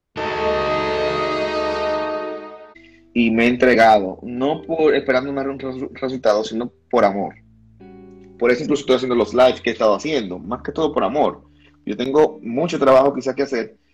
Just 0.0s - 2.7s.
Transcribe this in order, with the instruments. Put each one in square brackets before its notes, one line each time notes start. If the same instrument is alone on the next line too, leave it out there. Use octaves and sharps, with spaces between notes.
[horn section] G#3 A3 D#4 [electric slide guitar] F#4 A4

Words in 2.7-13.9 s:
y me he entregado, no por esperando un resultado, sino por amor. Por eso incluso estoy haciendo los lives que he estado haciendo, más que todo por amor. Yo tengo mucho trabajo quizá que hacer,